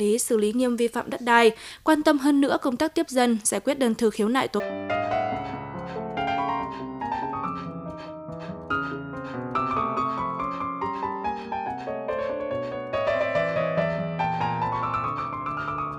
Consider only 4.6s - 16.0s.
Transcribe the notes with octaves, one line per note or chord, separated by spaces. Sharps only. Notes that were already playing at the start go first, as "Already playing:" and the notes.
Already playing: G3 D5 E5
G2
A2 D#5 F5
A2 E5 F#5
C#2
C#2
F3
A3
C#3 F5 G5
F5 G5
C#3 B5 C#6
A#5 C6
C2
C3
A#3 G#5 A#5
G5 A5
C#3 G5 A5
C#6 D#6
F2 D6 E6
E3
D#4
D#4
E3
E2
C#3 D#6 F6
C#3
C4
B2
C3 D6 E6
D6
A3 C#6 D#6
C3 C#6 D#6
F3 B5 C#6
C#4 C6 D6
C#4 C6 D6
G3 A#5 C6
G3 A5 B5
A#3 G#5 A#5
A#3
G5 A5
C3 F#5 G#5
A3 C#5 D#5
A3 C5 D5
C#5
D4 C#5
C#5
B2 C#5
B3 C#5
A2 C#5 D#5
D5 E5
C4
D5 E5
E3 D5 E5
E3 C#5 D#5
E2 D5 E5
E2
A#2 G5 A5
A#2 G#5 A#5
C4 A5 B5
B5 C#6
C4 D6 E6
D6 E6
D2 C#6 D#6
D6 E6
D2
C6 D6
D2 D6 E6
D#6 F6
D2 D6 E6
C#6 D#6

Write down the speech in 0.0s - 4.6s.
lý, xử lý nghiêm vi phạm đất đai, quan tâm hơn nữa công tác tiếp dân, giải quyết đơn thư khiếu nại tố